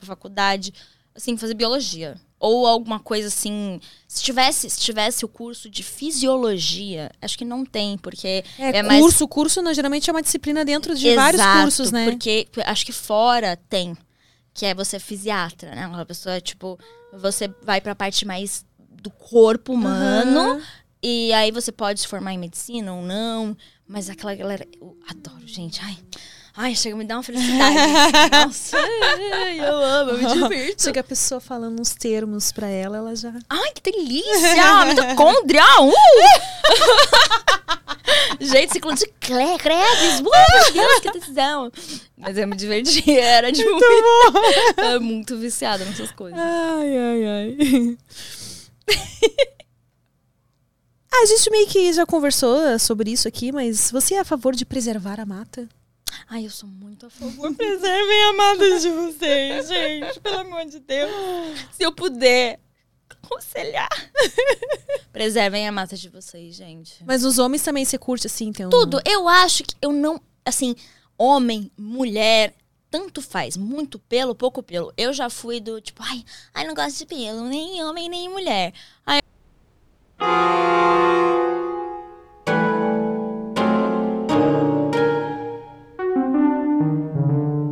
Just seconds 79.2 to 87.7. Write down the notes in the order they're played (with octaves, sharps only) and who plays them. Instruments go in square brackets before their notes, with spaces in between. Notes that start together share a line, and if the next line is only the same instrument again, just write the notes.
[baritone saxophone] F3 [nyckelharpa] F4 [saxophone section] F#4 B4 [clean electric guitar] G#4
[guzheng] E3 G3 A3 B4 F#5 G#5
F#3 G#3 A3 C4 F4 G4
A#2 D3 C#4 D#4
A#4 G5 G#5
[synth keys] F#4
C4
D4
D#3
C#3
D3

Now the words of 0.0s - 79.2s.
faculdade, assim, fazer biologia. Ou alguma coisa assim. Se tivesse, se tivesse o curso de fisiologia, acho que não tem, porque É, é mais curso, curso não, geralmente é uma disciplina dentro de vários Exato, cursos, né? Porque acho que fora tem, que é você fisiatra, né? Uma pessoa, tipo, você vai pra parte mais do corpo humano. Aham. E aí você pode se formar em medicina ou não. Mas aquela galera. Eu adoro, gente. Ai. Ai, chega a me dar uma felicidade. Nossa, eu amo, eu me divirto. Chega a pessoa falando uns termos pra ela, ela já. Ai, que delícia! Mitocôndria! Uh! Gente, ciclo de clé, credes! Uh, Deus, que decisão! Mas eu me diverti, era tipo... Muito bom! Muito viciada nessas coisas. Ai, ai, ai. a gente meio que já conversou sobre isso aqui, mas você é a favor de preservar a mata? Ai, eu sou muito a favor. Preservem a mata de vocês, gente. Pelo amor de Deus. Se eu puder aconselhar. Preservem a mata de vocês, gente. Mas os homens também você curte assim, então. Tudo. Eu acho que eu não. Assim, homem, mulher, tanto faz. Muito pelo, pouco pelo. Eu já fui do tipo, ai, ai, não gosto de pelo, nem homem, nem mulher. Aí